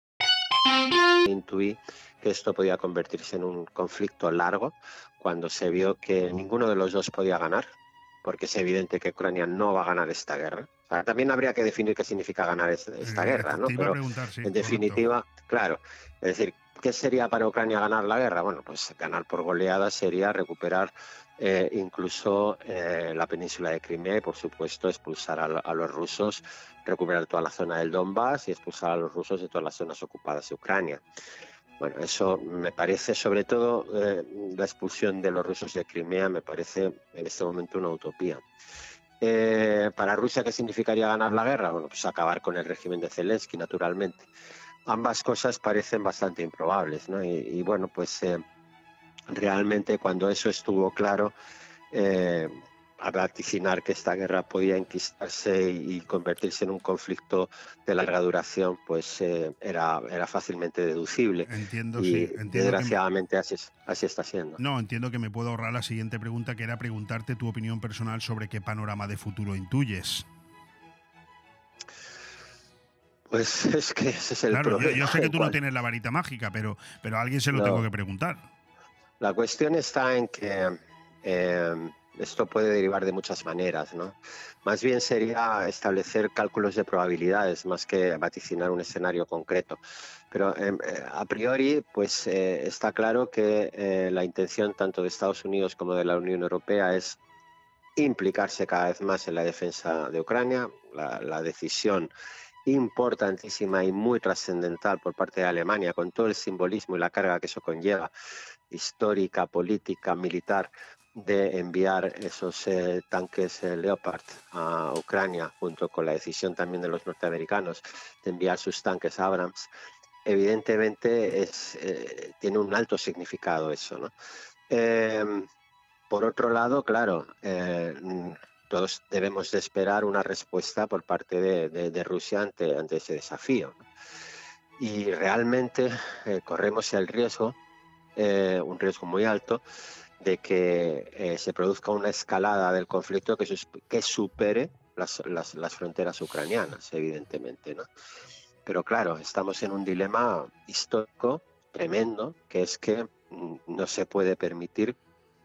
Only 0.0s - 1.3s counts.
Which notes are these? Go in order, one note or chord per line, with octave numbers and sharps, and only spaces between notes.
F#5
C6
C4
F4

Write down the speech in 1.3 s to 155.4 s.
intuí que esto podía convertirse en un conflicto largo, cuando se vio que ninguno de los dos podía ganar, porque es evidente que Ucrania no va a ganar esta guerra. O sea, también habría que definir qué significa ganar esta, Eh, guerra, ¿no? Pero sí, en definitiva, claro, es decir, ¿qué sería para Ucrania ganar la guerra? Bueno, pues ganar por goleada sería recuperar eh, incluso eh, la península de Crimea y, por supuesto, expulsar a, a, los rusos, recuperar toda la zona del Donbass y expulsar a los rusos de todas las zonas ocupadas de Ucrania. Bueno, eso me parece, sobre todo eh, la expulsión de los rusos de Crimea, me parece en este momento una utopía. Eh, para Rusia, ¿qué significaría ganar la guerra? Bueno, pues acabar con el régimen de Zelensky, naturalmente. Ambas cosas parecen bastante improbables, ¿no? Y, y bueno, pues eh, realmente cuando eso estuvo claro, eh, a vaticinar que esta guerra podía enquistarse y convertirse en un conflicto de larga duración, pues eh, era, era fácilmente deducible. Entiendo, y sí. Entiendo desgraciadamente me... así, así está siendo. No, entiendo que me puedo ahorrar la siguiente pregunta, que era preguntarte tu opinión personal sobre qué panorama de futuro intuyes. Pues es que ese es el claro, problema. Yo, yo sé que tú no tienes la varita mágica, pero, pero a alguien se lo no. tengo que preguntar. La cuestión está en que eh, esto puede derivar de muchas maneras, ¿no? Más bien sería establecer cálculos de probabilidades más que vaticinar un escenario concreto. Pero eh, a priori, pues eh, está claro que eh, la intención tanto de Estados Unidos como de la Unión Europea es implicarse cada vez más en la defensa de Ucrania. La decisión importantísima y muy trascendental por parte de Alemania, con todo el simbolismo y la carga que eso conlleva, histórica, política, militar, de enviar esos eh, tanques eh, Leopard a Ucrania, junto con la decisión también de los norteamericanos de enviar sus tanques Abrams, evidentemente eh, tiene un alto significado eso. Eh, por otro lado, claro, todos debemos de esperar una respuesta por parte de, de, Rusia ante, ese desafío. Y realmente corremos el riesgo, eh, un riesgo muy alto, de que eh, se produzca una escalada del conflicto que, supere las, las, fronteras ucranianas, evidentemente. ¿no? Pero claro, estamos en un dilema histórico tremendo, que es que mm, no se puede permitir